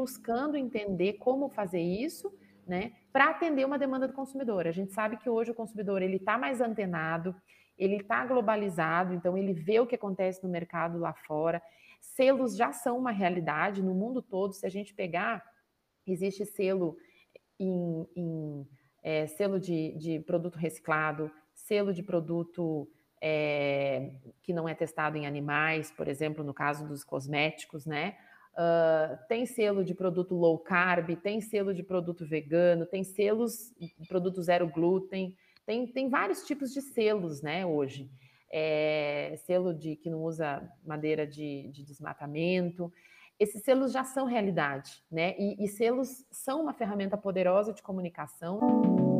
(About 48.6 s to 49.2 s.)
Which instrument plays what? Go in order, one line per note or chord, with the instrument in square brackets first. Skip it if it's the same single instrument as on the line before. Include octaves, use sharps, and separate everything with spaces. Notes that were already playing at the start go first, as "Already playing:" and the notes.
Already playing: [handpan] B3 D4
A3
F#3
C#3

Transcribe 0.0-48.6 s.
buscando entender como fazer isso, né, para atender uma demanda do consumidor. A gente sabe que hoje o consumidor ele está mais antenado, ele está globalizado, então ele vê o que acontece no mercado lá fora. Selos já são uma realidade no mundo todo. Se a gente pegar, existe selo em, em é, selo de, de produto reciclado, selo de produto é, que não é testado em animais, por exemplo, no caso dos cosméticos, né? Uh, tem selo de produto low carb, tem selo de produto vegano, tem selos de produto zero glúten, tem, tem vários tipos de selos, né, hoje. É, selo de que não usa madeira de, de, desmatamento. Esses selos já são realidade, né? E, e selos são uma ferramenta poderosa de comunicação